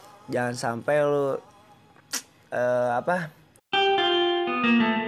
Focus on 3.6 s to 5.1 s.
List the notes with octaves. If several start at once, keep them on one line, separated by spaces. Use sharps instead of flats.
G4
F4
B3
A#3
A3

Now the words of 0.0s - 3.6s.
Jangan sampai lu eh, apa